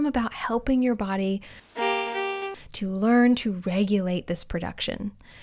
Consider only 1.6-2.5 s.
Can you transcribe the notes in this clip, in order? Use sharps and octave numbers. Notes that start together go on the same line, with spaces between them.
A#3 G4
G4